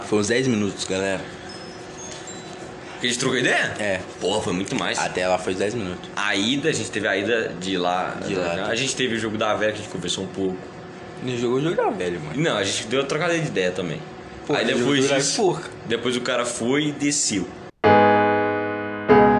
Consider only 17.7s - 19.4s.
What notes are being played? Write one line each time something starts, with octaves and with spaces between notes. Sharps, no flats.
G#2 G#3 B3 G#4
B4
C#2 B2 G#3 G#4